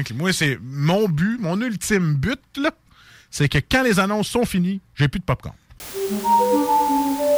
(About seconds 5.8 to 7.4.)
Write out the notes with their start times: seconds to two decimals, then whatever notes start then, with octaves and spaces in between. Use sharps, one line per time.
5.94 G4
6.09 G#3
6.24 A#5
6.39 B4
6.52 D4
6.67 A5
6.88 C#4
7.04 C#4
7.18 D5